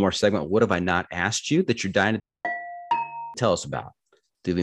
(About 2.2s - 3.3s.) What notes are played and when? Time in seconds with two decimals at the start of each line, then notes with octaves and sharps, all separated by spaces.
2.45 F5
2.91 A#5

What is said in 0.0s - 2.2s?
more segment. What have I not asked you that you're dying to